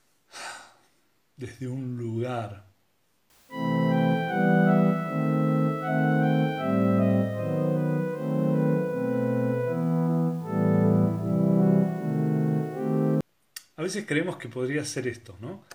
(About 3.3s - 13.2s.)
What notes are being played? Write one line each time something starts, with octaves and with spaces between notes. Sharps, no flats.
C3 E3 A3 C4 B5
G5
E3 G3 B3 F#5
E5
D#3 A3 C4
D#3 A3 C4 F#5
G5
A2 G3 C4 E5
D#5
D#3 F#3 B3 C5
B4
D#3 F#3 A3 C4 C5
B4
B2 A3 C4
E3 B3 E4
A2 E3 G3 B3 A4
E4
C3 E3 G3 E4
F#4
C3 D#3 A3
D#3 A3 C4 G4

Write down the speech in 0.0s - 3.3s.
desde un lugar.